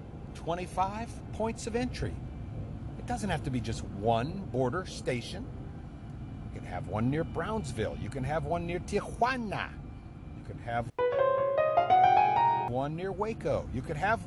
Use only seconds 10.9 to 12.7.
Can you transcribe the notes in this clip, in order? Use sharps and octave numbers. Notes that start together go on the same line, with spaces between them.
B4
C#5
C5
C#5
D#5
F5
F#5
G5
G#5
A#5